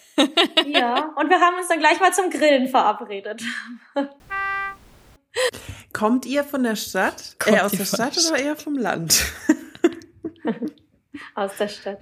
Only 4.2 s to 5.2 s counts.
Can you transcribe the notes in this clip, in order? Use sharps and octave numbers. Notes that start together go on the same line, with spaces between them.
G4